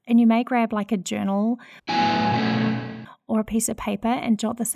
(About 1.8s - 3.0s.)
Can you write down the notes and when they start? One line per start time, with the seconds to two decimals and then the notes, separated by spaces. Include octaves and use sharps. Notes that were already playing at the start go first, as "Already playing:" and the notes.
1.89 A2 F#3 B3 E4 G#5
2.31 B2 A3 C#4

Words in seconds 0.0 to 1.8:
and you may grab like a journal